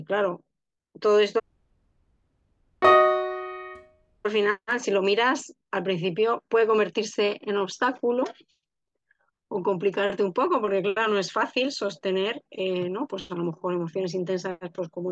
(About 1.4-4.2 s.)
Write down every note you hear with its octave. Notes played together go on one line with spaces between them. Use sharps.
F#4 D#5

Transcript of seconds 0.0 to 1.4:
claro, todo esto